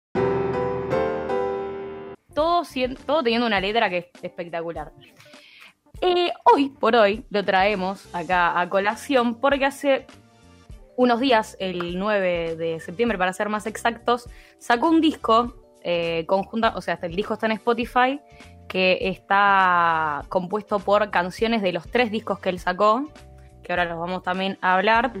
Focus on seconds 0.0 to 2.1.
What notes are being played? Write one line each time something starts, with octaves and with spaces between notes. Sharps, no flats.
E1 E2 C3 F#3 G4 B4
G4 B4
D#2 D#3 G3 A4 C5
G4 B4